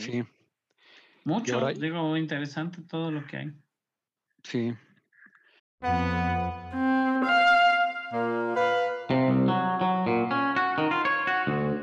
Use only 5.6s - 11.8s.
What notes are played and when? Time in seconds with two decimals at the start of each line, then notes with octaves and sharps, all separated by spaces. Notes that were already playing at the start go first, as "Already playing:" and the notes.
5.84 F2 B3 F#5
6.75 C4
7.25 F5
8.13 A#2 A#3
8.56 B4 F5
9.11 C3
9.28 C2
9.48 F#3
9.81 F#3
10.06 A#2
10.31 C#4
10.56 F#4
10.78 D#3
10.91 F4
11.05 C#5
11.27 F#4
11.47 D2